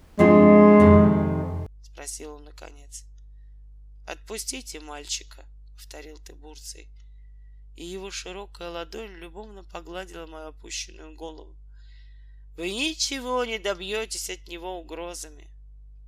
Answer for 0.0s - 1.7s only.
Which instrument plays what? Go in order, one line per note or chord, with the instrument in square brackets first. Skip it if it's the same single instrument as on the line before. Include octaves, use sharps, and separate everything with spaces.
[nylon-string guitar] G2 F3 C4 F4 [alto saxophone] G#3
[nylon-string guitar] F2 C3 D#3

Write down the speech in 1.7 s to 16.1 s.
спросил он наконец. «Отпустите мальчика»,— повторил Тыбурций, и его широкая ладонь любовно погладила мою опущенную голову. «Вы ничего не добьетесь от него угрозами.